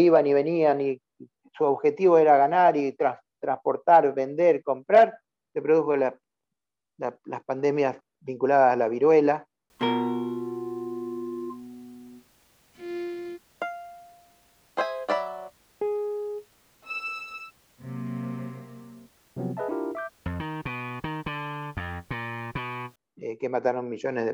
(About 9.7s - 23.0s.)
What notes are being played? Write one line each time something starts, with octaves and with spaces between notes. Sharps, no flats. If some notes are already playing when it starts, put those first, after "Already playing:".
B2 F4 A#4
F4
F5
G#4 C5 E5 G#5
F#3 D5 E5 B5
G#4
E6
C3 F#3 A#3
C3 F3 F#3 B3 C4
G#4 B4 D#5 E5 A5
D4 E4 F4 G4 A#4
E5 D6 G6
F2
D#3
B2
D#3
D3
F2
A#2
B2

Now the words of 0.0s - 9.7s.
iban y venían y su objetivo era ganar y transportar, vender, comprar, se produjo las pandemias vinculadas a la viruela